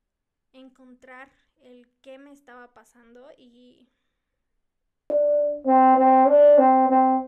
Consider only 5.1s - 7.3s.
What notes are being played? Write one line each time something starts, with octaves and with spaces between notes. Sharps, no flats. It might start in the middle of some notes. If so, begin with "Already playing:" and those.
Already playing: D4
C4
C4
D4
C4
C4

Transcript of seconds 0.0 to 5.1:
encontrar el qué me estaba pasando y